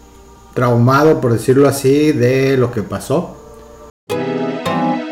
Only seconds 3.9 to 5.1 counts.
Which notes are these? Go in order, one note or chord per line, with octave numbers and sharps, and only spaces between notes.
C3 E3 B3 D#4 G#4 B4 E5
E3 F3 G3 C4 C5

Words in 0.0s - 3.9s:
traumado, por decirlo así, de lo que pasó.